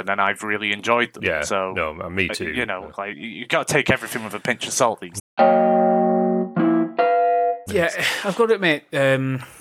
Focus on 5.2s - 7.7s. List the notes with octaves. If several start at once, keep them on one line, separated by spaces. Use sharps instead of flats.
F#3 A#3 C#5 D#5 G5
F3 A#3 E4
B4 F5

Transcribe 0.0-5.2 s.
and then I've really enjoyed them. yeah, so no, me uh, too. You know, like you, you got to take everything with a pinch of salt these